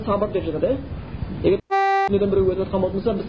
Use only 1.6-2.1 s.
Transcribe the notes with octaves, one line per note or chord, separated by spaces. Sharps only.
G4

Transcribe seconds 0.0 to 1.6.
сабыр деп жатады иә егер